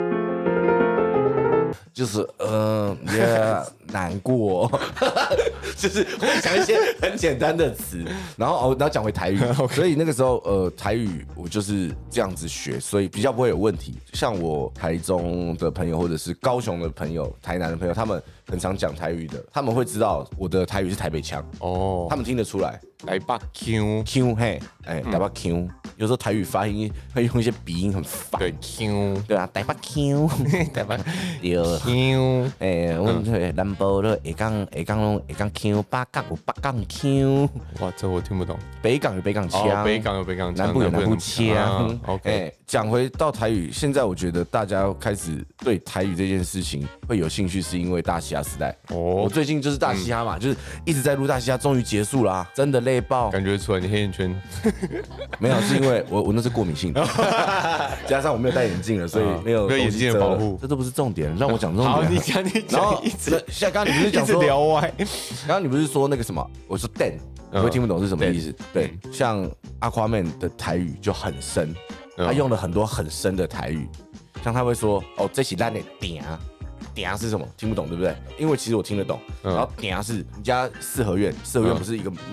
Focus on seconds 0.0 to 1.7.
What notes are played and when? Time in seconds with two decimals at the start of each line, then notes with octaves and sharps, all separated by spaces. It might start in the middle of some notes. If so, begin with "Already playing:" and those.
Already playing: F3 F4 G#4
0.11 A3
0.28 C4
0.46 F3 A#4
0.56 A#4
0.63 F4
0.68 A#4
0.80 A3 A#4
0.97 C4 A4
1.14 C3 G#4
1.25 A4
1.32 C3
1.37 A4
1.44 A#4
1.49 E3 A4